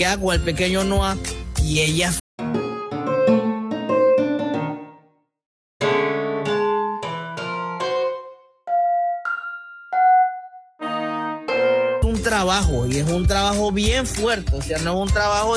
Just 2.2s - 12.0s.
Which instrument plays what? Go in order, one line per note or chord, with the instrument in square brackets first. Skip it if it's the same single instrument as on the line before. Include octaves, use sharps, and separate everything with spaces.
[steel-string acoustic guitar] D#2
G#4
D3
C5
A3
D#4
C5
D4
D4
D#3
[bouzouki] D3 G#3 A3 C#4
G#3 A5
E3
F3 A#4
F#4 C5
[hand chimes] F5
F6
F#5
[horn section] D#3 A#3 D#4
[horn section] A#2 B3 A#4 [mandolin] C5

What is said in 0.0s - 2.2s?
queda con el pequeño Noah y ella es